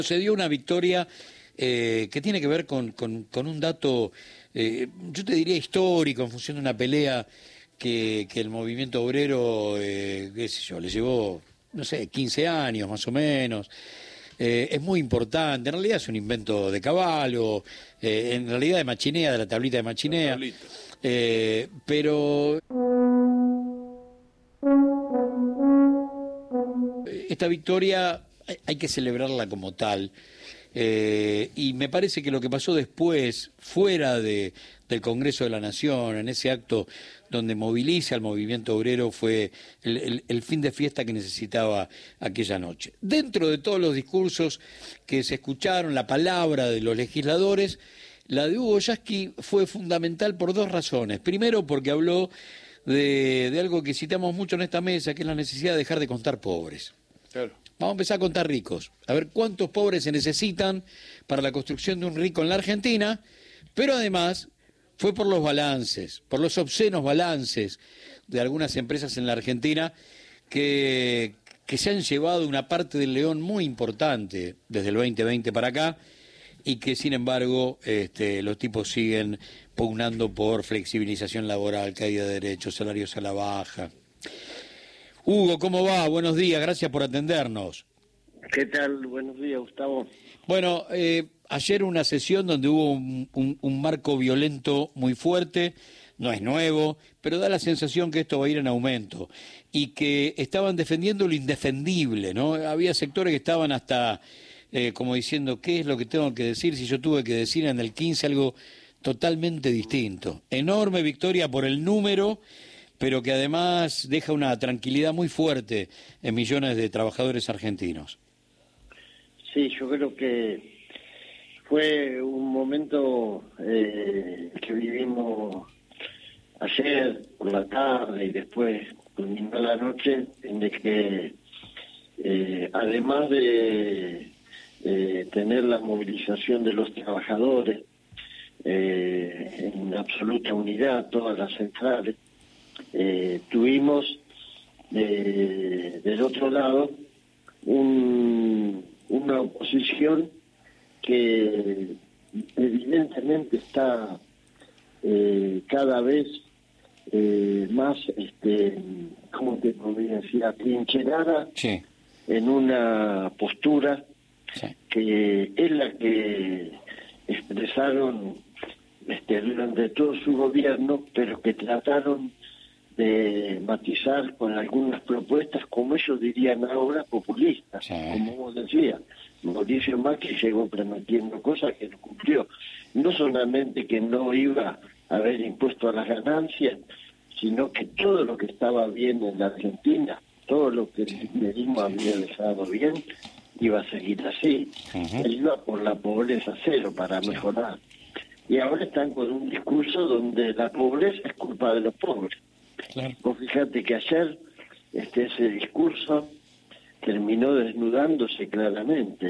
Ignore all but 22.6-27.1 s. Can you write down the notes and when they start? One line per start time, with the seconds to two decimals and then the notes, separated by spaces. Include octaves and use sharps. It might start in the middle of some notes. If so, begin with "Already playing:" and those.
22.73 B3
24.63 C#4
25.11 B3
25.58 C#4
26.52 B3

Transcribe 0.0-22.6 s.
se dio una victoria eh, que tiene que ver con, con, un dato, eh, yo te diría histórico, en función de una pelea que, que el movimiento obrero, qué sé yo, le llevó, no sé, 15 años más o menos. es muy importante, en realidad es un invento de caballo, en realidad de machinea, de la tablita de machinea. pero